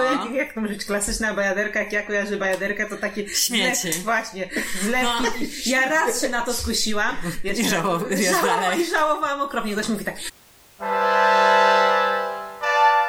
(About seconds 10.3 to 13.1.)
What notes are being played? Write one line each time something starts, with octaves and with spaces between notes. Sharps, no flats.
G3 B4 C5 E5 G#5 A5
B4 D5 F5 A5